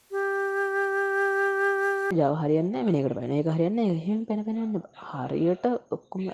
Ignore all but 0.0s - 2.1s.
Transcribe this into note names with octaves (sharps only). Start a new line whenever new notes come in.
G4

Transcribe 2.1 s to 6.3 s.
ජවහරයන්න මේකට පැන එක හරියන්න එහෙම පැන පැනන්න හරියට ඔක්කොම